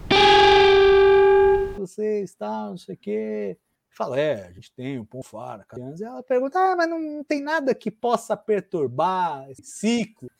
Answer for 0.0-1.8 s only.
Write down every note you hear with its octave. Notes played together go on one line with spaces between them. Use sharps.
G4 G#4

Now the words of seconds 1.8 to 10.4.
você está, não sei o quê. Fala, é, a gente tem um Ponfara, e ela pergunta, ah, mas não tem nada que possa perturbar esse ciclo.